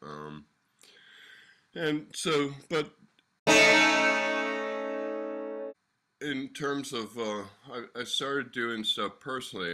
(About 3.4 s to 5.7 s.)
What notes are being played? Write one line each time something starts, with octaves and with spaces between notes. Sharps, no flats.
A3 C#4 D#4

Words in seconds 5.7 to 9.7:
in terms of, uh, I, I, started doing stuff personally.